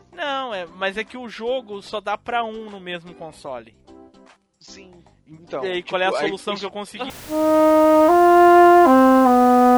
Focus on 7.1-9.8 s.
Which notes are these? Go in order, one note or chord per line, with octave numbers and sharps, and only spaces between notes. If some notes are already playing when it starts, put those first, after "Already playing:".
D#4
F4
C4
B3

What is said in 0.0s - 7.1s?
Não, é, mas é que o jogo só dá pra um no mesmo console. Sim. Então. e aí, tipo, qual é a aí solução fez que eu consegui?